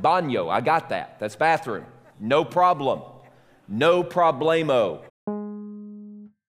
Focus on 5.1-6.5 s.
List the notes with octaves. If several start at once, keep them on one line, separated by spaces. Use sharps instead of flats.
G#3